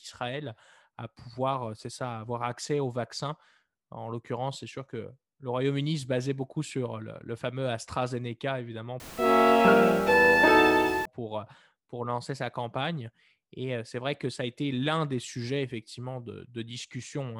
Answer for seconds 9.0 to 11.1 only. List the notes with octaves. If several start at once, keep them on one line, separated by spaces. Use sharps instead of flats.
A#3 C#4 F#4 E5
F3 G3 A#4 F6
E2 B4 A5
D#4 F#4 A4